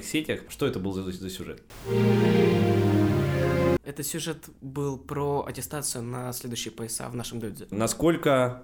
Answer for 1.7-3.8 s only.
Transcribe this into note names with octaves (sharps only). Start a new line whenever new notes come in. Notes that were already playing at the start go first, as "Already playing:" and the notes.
A#2 F3 G#3 G4 A#4
F4 G#4
G#2 D#3 G3 F4
D#4
F2 C#3 G3 F4
G#4 C5